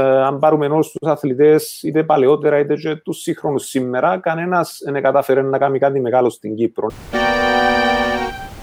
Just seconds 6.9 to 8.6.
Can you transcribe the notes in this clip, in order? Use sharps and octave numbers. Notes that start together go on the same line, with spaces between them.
A#3 B3 F#4 D5 G5 A#5